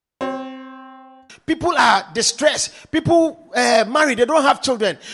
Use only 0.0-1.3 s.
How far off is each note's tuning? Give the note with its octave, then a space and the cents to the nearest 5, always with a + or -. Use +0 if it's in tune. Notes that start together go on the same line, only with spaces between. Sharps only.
C4 +0 C#5 -45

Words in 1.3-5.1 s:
People are distressed. People uh, married, they don't have children.